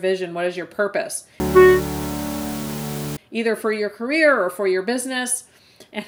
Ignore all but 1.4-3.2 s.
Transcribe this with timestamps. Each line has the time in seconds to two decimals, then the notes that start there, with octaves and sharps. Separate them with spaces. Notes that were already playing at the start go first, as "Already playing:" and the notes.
Already playing: D2 D3 F#3
1.55 F#4